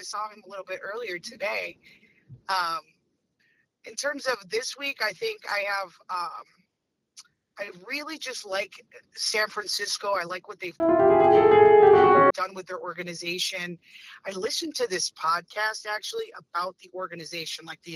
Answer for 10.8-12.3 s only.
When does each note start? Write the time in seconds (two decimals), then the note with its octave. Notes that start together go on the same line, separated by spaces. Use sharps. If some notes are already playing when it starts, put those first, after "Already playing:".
Already playing: E4
10.89 F4
10.99 G4
11.10 G#4
11.20 G#4
11.36 A4
11.51 G#4
11.83 G4
11.93 F#4
12.04 F#4
12.15 C#4